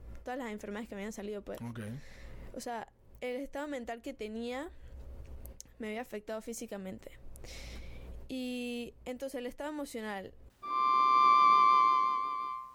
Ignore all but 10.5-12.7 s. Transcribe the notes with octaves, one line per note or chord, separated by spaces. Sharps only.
C6 D6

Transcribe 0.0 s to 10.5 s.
todas las enfermedades que me habían salido. Pues. Ok. O sea, el estado mental que tenía me había afectado físicamente. Y entonces el estado emocional